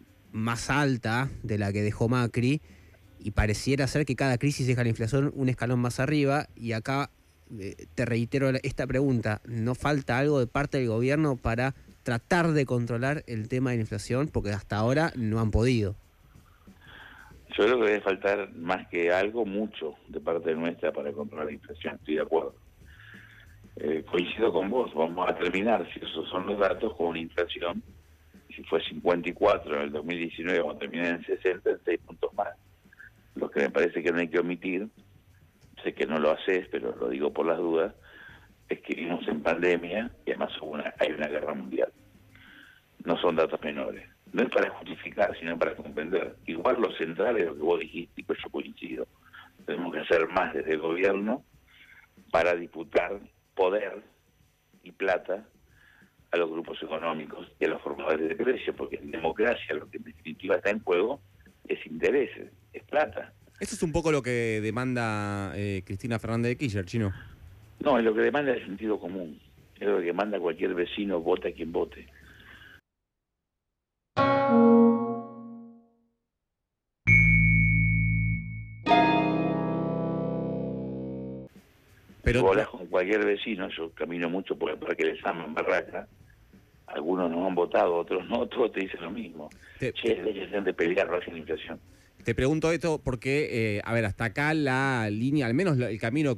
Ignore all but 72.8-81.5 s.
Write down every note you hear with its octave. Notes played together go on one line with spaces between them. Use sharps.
B2 C#4
A#3
A1 C#7 D7
C2 E3 D#4 G#4 F5